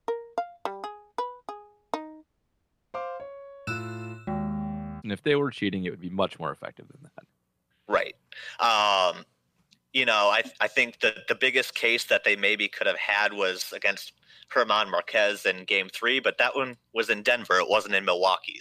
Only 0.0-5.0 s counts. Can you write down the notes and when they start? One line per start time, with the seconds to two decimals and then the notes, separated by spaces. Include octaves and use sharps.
0.08 A#4
0.38 F5
0.65 G3
0.84 G#4
1.18 B4
1.49 G#4
1.94 D#4
2.94 C5 F5 D6
3.20 C#5
3.67 A2 F4 E6 F#6 E7
4.27 D#2 G#3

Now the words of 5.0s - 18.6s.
and if they were cheating, it would be much more effective than that. Right. Um, you know, I I think the the biggest case that they maybe could have had was against Germán Márquez in Game Three, but that one was in Denver. It wasn't in Milwaukee.